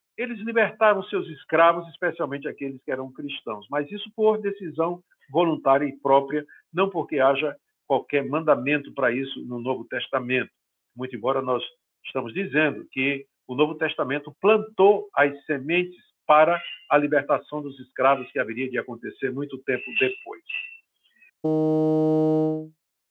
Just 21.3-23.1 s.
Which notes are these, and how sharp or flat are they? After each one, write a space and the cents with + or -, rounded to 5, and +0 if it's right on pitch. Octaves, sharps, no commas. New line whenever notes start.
D#3 +10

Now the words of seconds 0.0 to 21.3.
eles libertaram seus escravos, especialmente aqueles que eram cristãos, mas isso por decisão voluntária e própria, não porque haja qualquer mandamento para isso no Novo Testamento. Muito embora nós estamos dizendo que o Novo Testamento plantou as sementes para a libertação dos escravos que haveria de acontecer muito tempo depois.